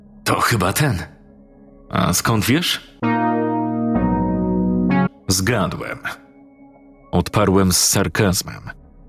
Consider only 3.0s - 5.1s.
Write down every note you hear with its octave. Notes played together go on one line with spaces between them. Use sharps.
A#2 A#3 D#4
A#1 G#2 F#3 B3 D#4
C#3 F#3 C#4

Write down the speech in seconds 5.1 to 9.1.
Zgadłem. Odparłem z sarkazmem.